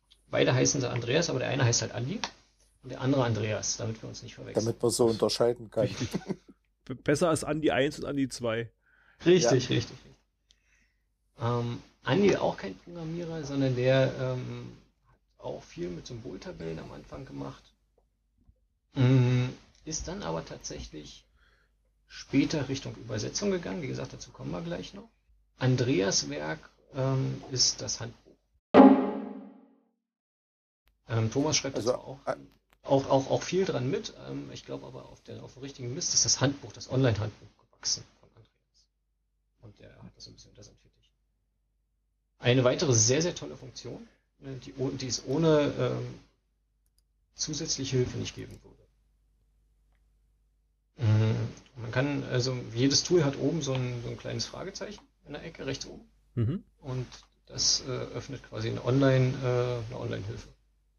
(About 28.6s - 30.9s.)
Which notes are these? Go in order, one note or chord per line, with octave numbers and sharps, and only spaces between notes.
G3 G#3 A#3 C4 C#4